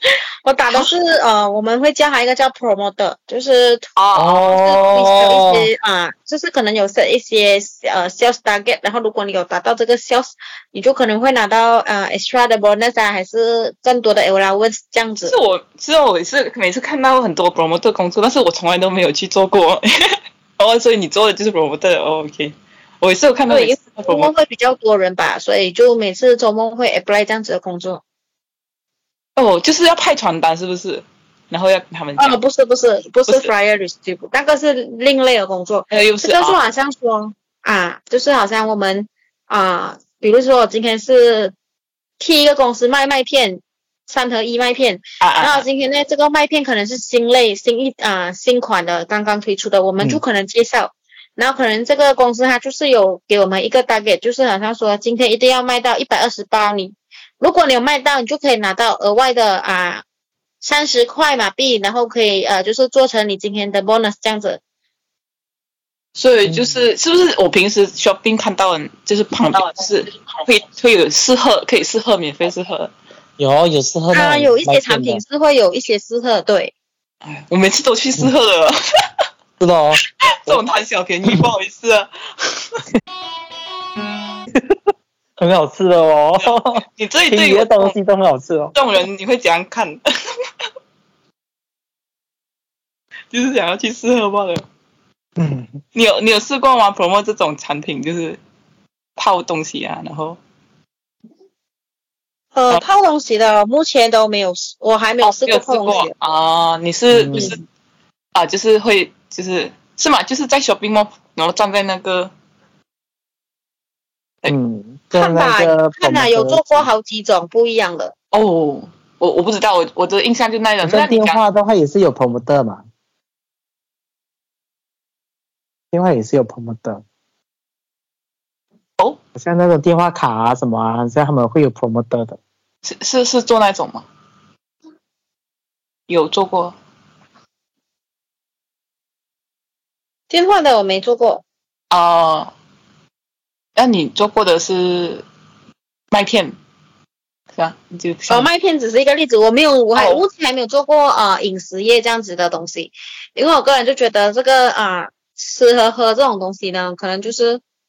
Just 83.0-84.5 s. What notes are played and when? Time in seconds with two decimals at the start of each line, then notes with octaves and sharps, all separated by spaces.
83.08 F#4
83.23 E4
83.51 E4
83.66 F#4
83.81 F#4
83.96 G#3 F#4
84.11 E4
84.25 F#4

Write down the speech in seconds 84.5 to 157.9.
很好吃的哦，你这一堆的东西都很好吃哦。这种人你会怎样看？就是想要去试喝罢了。嗯，你有你有试过吗？promo 这种产品就是 泡东西啊，然后呃泡东西的目前都没有，我还没有试过泡东西啊。你是你是啊，就是会就是。是吗？就是在小冰吗？然后站在那个，嗯，看吧，看吧，有做过好几种不一样的。哦，我我不知道，我我的印象就那种。那电话的话也是有 promoter 嘛？电话也是有 promoter。哦，像那种电话卡啊什么啊，像他们会有 promoter 的。是是是做那种吗？有做过。电话的我没做过。哦，那你做过的是麦片？是吧？就哦，麦片只是一个例子，我没有，我还目前还没有做过啊饮食业这样子的东西，因为我个人就觉得这个啊吃和喝这种东西呢，可能就是